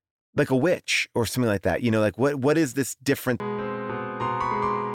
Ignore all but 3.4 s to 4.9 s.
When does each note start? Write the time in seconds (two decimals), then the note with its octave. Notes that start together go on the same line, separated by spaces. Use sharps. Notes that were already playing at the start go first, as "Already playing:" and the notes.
Already playing: B2 G#3 B5
3.59 C4
3.89 B2
4.20 B2 A#5 C6
4.40 B5 C#6
4.51 G#3
4.62 C6 D6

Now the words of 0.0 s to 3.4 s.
like a witch or something like that, you know, like what what is this different